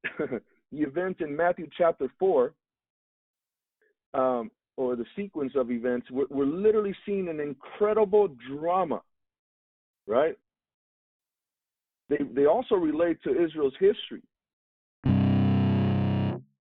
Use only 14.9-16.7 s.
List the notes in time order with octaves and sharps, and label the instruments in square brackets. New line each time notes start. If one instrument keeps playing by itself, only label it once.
[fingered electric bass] G2 C3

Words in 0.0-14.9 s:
the event in Matthew chapter four, um, or the sequence of events, we're, we're literally seeing an incredible drama, right? They they also relate to Israel's history,